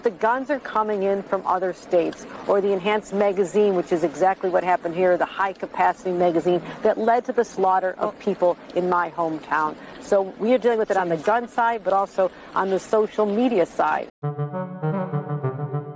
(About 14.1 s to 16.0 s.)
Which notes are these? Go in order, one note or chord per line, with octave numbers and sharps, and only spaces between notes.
D3
D3
F#3
D#3
G3
F#3
D3
D3
C3
D3
D3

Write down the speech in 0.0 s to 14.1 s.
the guns are coming in from other states. Or the enhanced magazine, which is exactly what happened here, the high capacity magazine that led to the slaughter of people in my hometown. So we are dealing with it on the gun side, but also on the social media side.